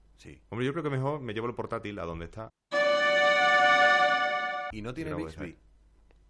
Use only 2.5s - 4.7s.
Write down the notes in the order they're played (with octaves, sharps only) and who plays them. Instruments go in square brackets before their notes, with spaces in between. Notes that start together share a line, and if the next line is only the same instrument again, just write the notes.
[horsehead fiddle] D5 F#5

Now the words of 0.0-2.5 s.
sí. Hombre, yo creo que mejor me llevo el portátil a donde está.